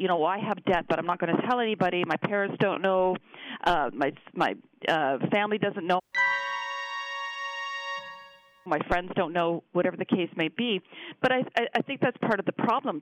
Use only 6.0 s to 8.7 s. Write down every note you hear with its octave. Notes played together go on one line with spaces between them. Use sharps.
C#5 A#5 B5 G6 B6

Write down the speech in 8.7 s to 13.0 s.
My friends don't know. Whatever the case may be, but I I think that's part of the problem.